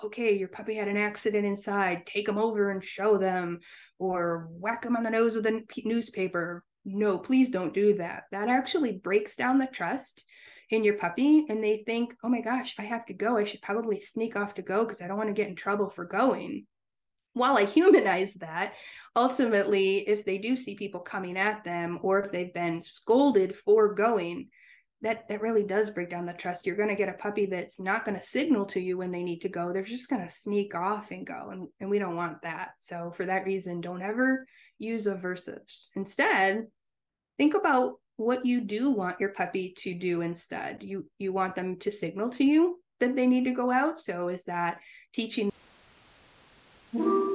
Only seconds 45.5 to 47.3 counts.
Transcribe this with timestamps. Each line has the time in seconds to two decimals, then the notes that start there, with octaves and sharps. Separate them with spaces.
46.93 A#3
46.99 E4
47.04 G4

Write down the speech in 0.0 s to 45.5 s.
okay, your puppy had an accident inside, take them over and show them, or whack them on the nose with a newspaper. No, please don't do that. That actually breaks down the trust in your puppy, and they think, oh my gosh, I have to go. I should probably sneak off to go because I don't want to get in trouble for going while I humanize that, ultimately, if they do see people coming at them or if they've been scolded for going, that that really does break down the trust. You're going to get a puppy that's not going to signal to you when they need to go. They're just going to sneak off and go. And, and we don't want that. So for that reason, don't ever use aversives. Instead, think about what you do want your puppy to do instead. You you want them to signal to you that they need to go out. So is that teaching